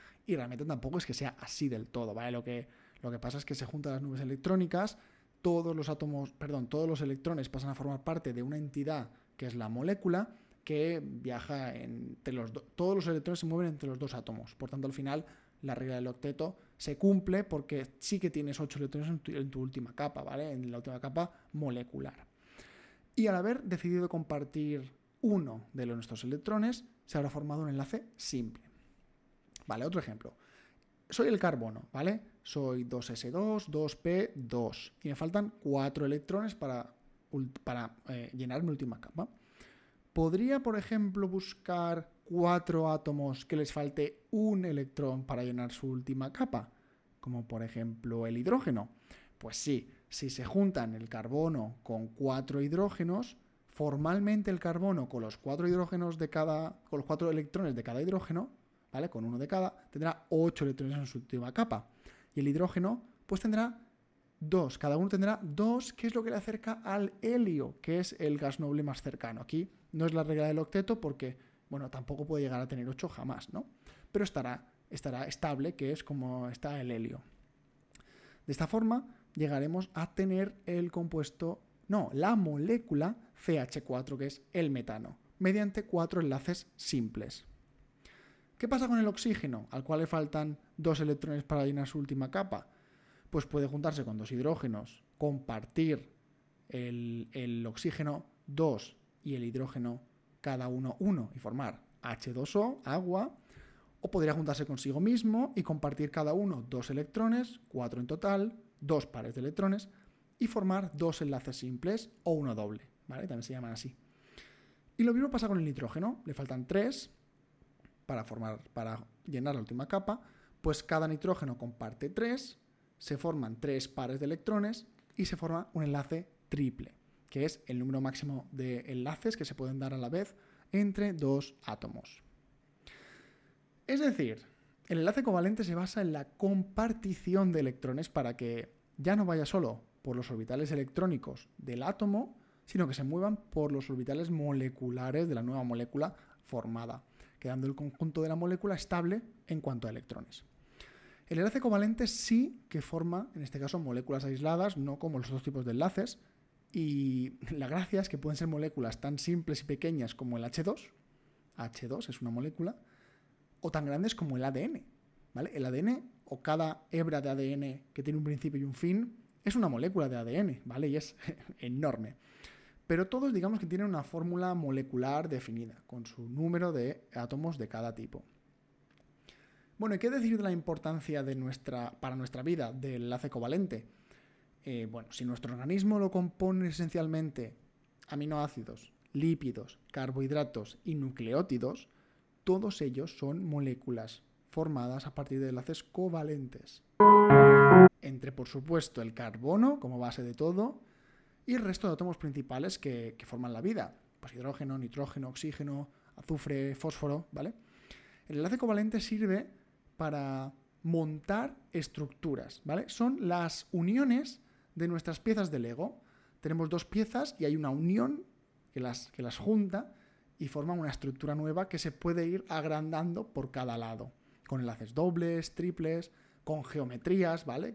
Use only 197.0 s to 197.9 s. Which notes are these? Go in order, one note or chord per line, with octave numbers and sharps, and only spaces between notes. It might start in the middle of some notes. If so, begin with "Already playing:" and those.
Already playing: G#3 B5
C#3
F#3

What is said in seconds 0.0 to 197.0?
y realmente tampoco es que sea así del todo, ¿vale? Lo que, lo que pasa es que se juntan las nubes electrónicas, todos los átomos, perdón, todos los electrones pasan a formar parte de una entidad que es la molécula que viaja entre los dos. Todos los electrones se mueven entre los dos átomos. Por tanto, al final, la regla del octeto se cumple porque sí que tienes ocho electrones en tu, en tu última capa, ¿vale? En la última capa molecular. Y al haber decidido compartir uno de nuestros electrones, se habrá formado un enlace simple. Vale, otro ejemplo. Soy el carbono, ¿vale? Soy 2s2, 2p2 y me faltan 4 electrones para, para eh, llenar mi última capa. ¿Podría, por ejemplo, buscar cuatro átomos que les falte un electrón para llenar su última capa? Como por ejemplo el hidrógeno. Pues sí, si se juntan el carbono con cuatro hidrógenos, formalmente el carbono con los cuatro hidrógenos de cada, con los cuatro electrones de cada hidrógeno, ¿vale? Con uno de cada, tendrá ocho electrones en su última capa. Y el hidrógeno, pues tendrá dos. Cada uno tendrá dos, que es lo que le acerca al helio, que es el gas noble más cercano. Aquí no es la regla del octeto porque, bueno, tampoco puede llegar a tener ocho jamás, ¿no? Pero estará, estará estable, que es como está el helio. De esta forma, llegaremos a tener el compuesto, no, la molécula CH4, que es el metano, mediante cuatro enlaces simples. ¿Qué pasa con el oxígeno, al cual le faltan dos electrones para llenar su última capa? Pues puede juntarse con dos hidrógenos, compartir el, oxígeno 2 y el hidrógeno cada uno 1 y formar H2O, agua, o podría juntarse consigo mismo y compartir cada uno dos electrones, cuatro en total, dos pares de electrones, y formar dos enlaces simples o uno doble, ¿vale? También se llaman así. Y lo mismo pasa con el nitrógeno, le faltan tres para formar, para llenar la última capa, pues cada nitrógeno comparte tres, se forman tres pares de electrones y se forma un enlace triple, que es el número máximo de enlaces que se pueden dar a la vez entre dos átomos. Es decir, el enlace covalente se basa en la compartición de electrones para que ya no vaya solo por los orbitales electrónicos del átomo, sino que se muevan por los orbitales moleculares de la nueva molécula formada, quedando el conjunto de la molécula estable en cuanto a electrones. El enlace covalente sí que forma, en este caso, moléculas aisladas, no como los otros tipos de enlaces, y la gracia es que pueden ser moléculas tan simples y pequeñas como el H2, H2 es una molécula, o tan grandes como el ADN. ¿vale? El ADN o cada hebra de ADN que tiene un principio y un fin es una molécula de ADN, ¿vale? Y es enorme. Pero todos digamos que tienen una fórmula molecular definida, con su número de átomos de cada tipo. Bueno, ¿y qué decir de la importancia de nuestra, para nuestra vida del enlace covalente? Eh, bueno, si nuestro organismo lo compone esencialmente aminoácidos, lípidos, carbohidratos y nucleótidos, todos ellos son moléculas formadas a partir de enlaces covalentes,